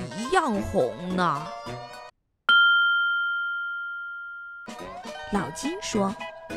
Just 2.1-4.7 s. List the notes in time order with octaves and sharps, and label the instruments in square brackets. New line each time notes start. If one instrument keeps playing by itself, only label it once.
[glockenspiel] F6 G7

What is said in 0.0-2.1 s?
一样红呢？”